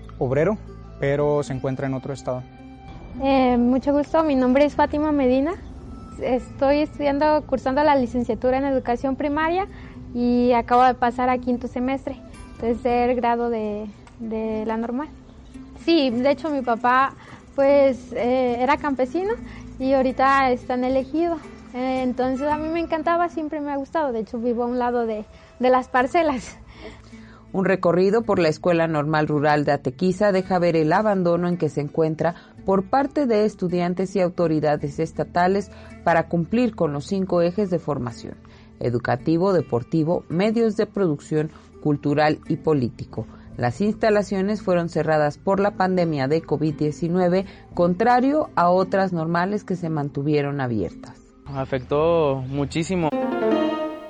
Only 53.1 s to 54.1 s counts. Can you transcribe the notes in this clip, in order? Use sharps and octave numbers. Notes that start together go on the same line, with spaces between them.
C4
A#3
F4
A3
D#4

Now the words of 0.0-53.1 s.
obrero, pero se encuentra en otro estado. Eh, mucho gusto, mi nombre es Fátima Medina, estoy estudiando, cursando la licenciatura en educación primaria y acabo de pasar a quinto semestre, tercer grado de, la normal. Sí, de hecho mi papá pues eh, era campesino y ahorita está en elegido. entonces a mí me encantaba, siempre me ha gustado, de hecho vivo a un lado de, de las parcelas. Un recorrido por la Escuela Normal Rural de Atequiza deja ver el abandono en que se encuentra por parte de estudiantes y autoridades estatales para cumplir con los cinco ejes de formación, educativo, deportivo, medios de producción, cultural y político. Las instalaciones fueron cerradas por la pandemia de COVID-19, contrario a otras normales que se mantuvieron abiertas. Afectó muchísimo.